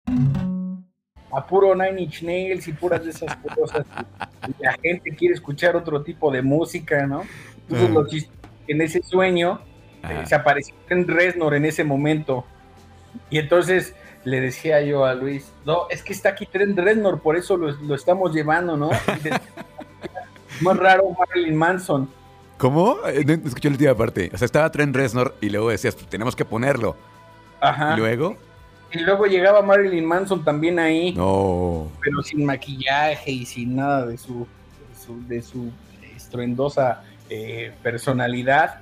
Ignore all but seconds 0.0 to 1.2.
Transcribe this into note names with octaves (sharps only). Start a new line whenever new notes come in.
B3
C#3
F3
F#3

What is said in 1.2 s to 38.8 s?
a puro Nine Inch Nails y puras de esas cosas. Y la gente quiere escuchar otro tipo de música, ¿no? Entonces, en ese sueño eh, se apareció en Resnor en ese momento. Y entonces le decía yo a Luis, no, es que está aquí Trent Reznor, por eso lo, lo estamos llevando, ¿no? más raro Marilyn Manson. ¿Cómo? Eh, no escuché la última parte. O sea, estaba Trent Reznor y luego decías, pues, tenemos que ponerlo. Ajá. ¿Y luego? Y luego llegaba Marilyn Manson también ahí. No. Pero sin maquillaje y sin nada de su, de su, estruendosa eh, personalidad.